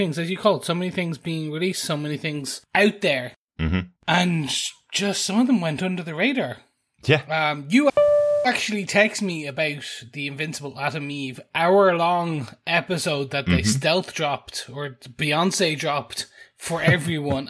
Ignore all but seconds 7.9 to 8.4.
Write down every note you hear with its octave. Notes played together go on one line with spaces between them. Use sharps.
D5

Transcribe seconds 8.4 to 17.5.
actually text me about the Invincible Atom Eve hour long episode that they stealth dropped or Beyonce dropped for everyone